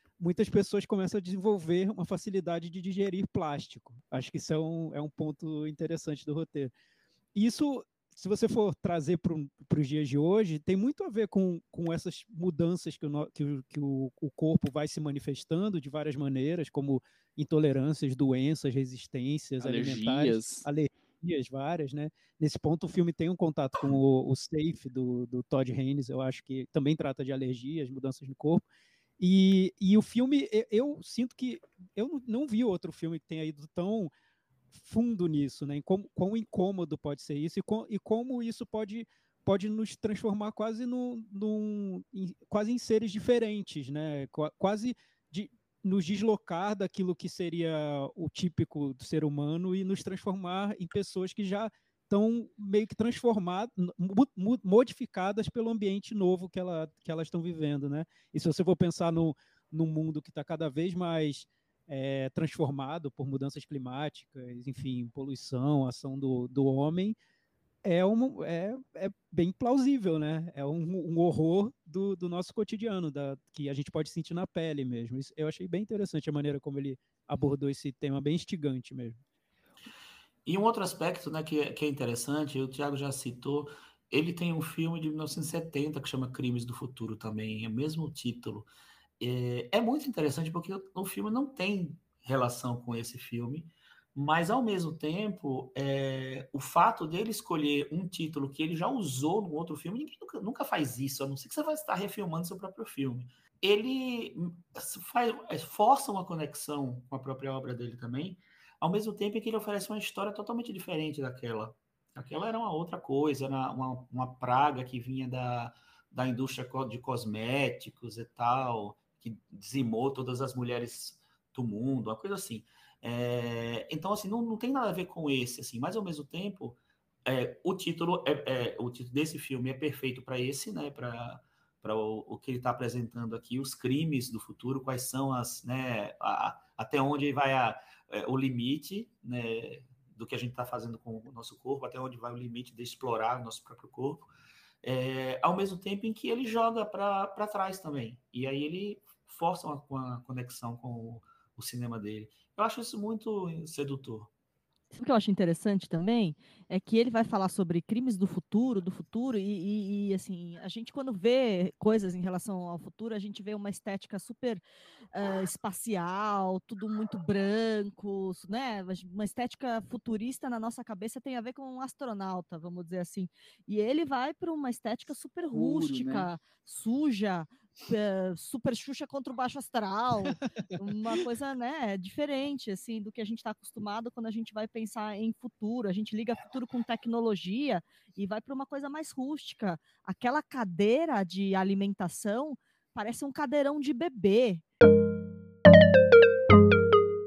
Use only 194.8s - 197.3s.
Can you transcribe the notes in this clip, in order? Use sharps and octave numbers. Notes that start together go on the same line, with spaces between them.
G2 F3 G#3 A#4
G2 F3 G#3 D5
D#5
D5
C5
A#4
C5
G2 F3 G#3 G#4
A#4
G#4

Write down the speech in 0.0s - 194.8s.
muitas pessoas começam a desenvolver uma facilidade de digerir plástico. Acho que isso é um, é um ponto interessante do roteiro. Isso se você for trazer para os dias de hoje, tem muito a ver com, com essas mudanças que, o, que, que o, o, corpo vai se manifestando de várias maneiras, como intolerâncias, doenças, resistências alergias. alimentares, alergias várias, né? Nesse ponto, o filme tem um contato com o, o Safe do, do Todd Haynes, eu acho que também trata de alergias, mudanças no corpo. E, e o filme, eu, eu sinto que eu não vi outro filme que tenha ido tão fundo nisso, né? Em como, quão incômodo pode ser isso e, com, e como isso pode, pode nos transformar quase num, num em, quase em seres diferentes, né? Qu quase de nos deslocar daquilo que seria o típico do ser humano e nos transformar em pessoas que já estão meio que transformadas, modificadas pelo ambiente novo que, ela, que elas estão vivendo, né? E se você for pensar no, num mundo que está cada vez mais é, transformado por mudanças climáticas, enfim, poluição, ação do, do homem, é, um, é, é bem plausível, né? É um, um horror do, do, nosso cotidiano, da, que a gente pode sentir na pele mesmo. Isso, eu achei bem interessante a maneira como ele abordou esse tema, bem instigante mesmo. E um outro aspecto né, que, é, que é interessante, o Tiago já citou, ele tem um filme de 1970 que chama Crimes do Futuro também, é o mesmo título. É, é muito interessante porque o filme não tem relação com esse filme, mas ao mesmo tempo, é, o fato dele escolher um título que ele já usou no outro filme, ninguém nunca, nunca faz isso, a não ser que você vai estar refilmando seu próprio filme. Ele faz, é, força uma conexão com a própria obra dele também, ao mesmo tempo que ele oferece uma história totalmente diferente daquela Aquela era uma outra coisa, era uma, uma praga que vinha da, da indústria de cosméticos e tal, que dizimou todas as mulheres do mundo, uma coisa assim. É, então, assim, não, não tem nada a ver com esse, assim, mas ao mesmo tempo, é, o título é, é, o título desse filme é perfeito para esse, né, para para o, o, que ele está apresentando aqui, os crimes do futuro, quais são as, né, a, até onde vai a, é, o limite, né, do que a gente está fazendo com o nosso corpo, até onde vai o limite de explorar o nosso próprio corpo, é, ao mesmo tempo em que ele joga para trás também, e aí ele força uma, uma conexão com o, o cinema dele. Eu acho isso muito sedutor. O que eu acho interessante também é que ele vai falar sobre crimes do futuro, do futuro, e, e, e, assim, a gente quando vê coisas em relação ao futuro, a gente vê uma estética super uh, espacial, tudo muito branco, né? Uma estética futurista na nossa cabeça tem a ver com um astronauta, vamos dizer assim. E ele vai para uma estética super rústica, né? suja, é, super Xuxa contra o baixo astral, uma coisa, né, diferente, assim, do que a gente está acostumado quando a gente vai pensar em futuro, a gente liga futuro com tecnologia e vai para uma coisa mais rústica. Aquela cadeira de alimentação parece um cadeirão de bebê,